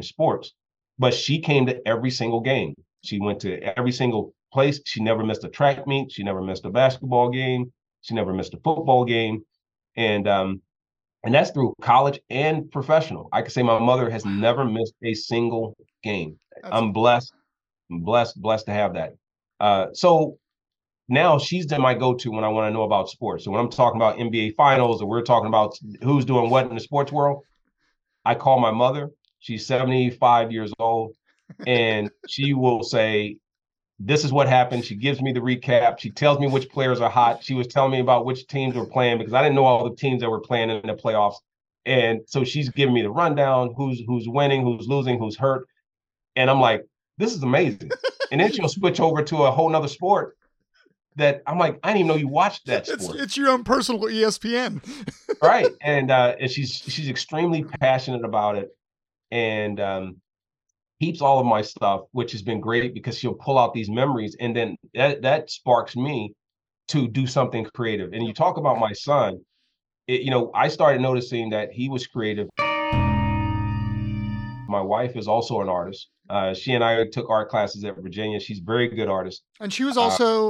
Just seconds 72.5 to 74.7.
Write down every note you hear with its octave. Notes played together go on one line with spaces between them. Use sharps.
D#4 D5
E1 G#2 B2 C#4